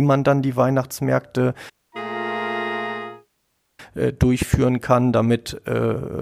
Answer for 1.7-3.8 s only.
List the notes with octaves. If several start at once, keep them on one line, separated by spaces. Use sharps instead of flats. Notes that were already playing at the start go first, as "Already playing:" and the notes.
A#2 A3 F4 G#4 A#4 A#5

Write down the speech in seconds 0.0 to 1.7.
man dann die Weihnachtsmärkte